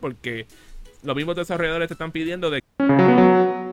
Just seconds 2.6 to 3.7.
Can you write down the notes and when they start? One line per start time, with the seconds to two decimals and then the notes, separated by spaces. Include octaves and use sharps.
2.80 C#4
2.89 C#3
2.99 F#3
3.08 B3
3.18 F#3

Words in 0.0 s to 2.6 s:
Porque los mismos desarrolladores te están pidiendo de